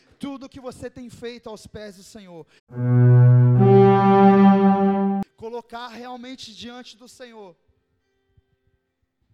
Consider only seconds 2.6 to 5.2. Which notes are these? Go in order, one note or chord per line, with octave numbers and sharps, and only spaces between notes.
B2
G3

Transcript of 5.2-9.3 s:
colocar realmente diante do Senhor.